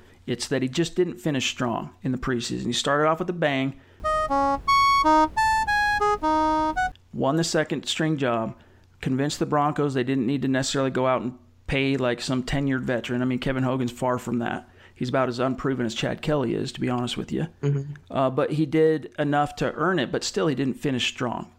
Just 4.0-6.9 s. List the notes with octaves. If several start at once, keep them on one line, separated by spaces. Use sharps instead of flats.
D#5
C#4
C#6
D#4
A5
G#5
G#4
D#4
F#5